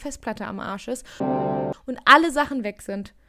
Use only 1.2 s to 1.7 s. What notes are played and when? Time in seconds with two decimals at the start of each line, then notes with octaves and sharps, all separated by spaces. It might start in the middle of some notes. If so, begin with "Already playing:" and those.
Already playing: D2 C3 G3 C4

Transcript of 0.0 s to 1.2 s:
Festplatte am Arsch ist